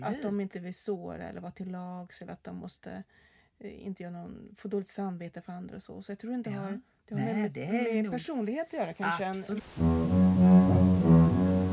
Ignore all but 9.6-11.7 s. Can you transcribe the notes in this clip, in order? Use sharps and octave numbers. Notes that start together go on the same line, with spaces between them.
E2
F#2
F#2
F#2
E2
F#2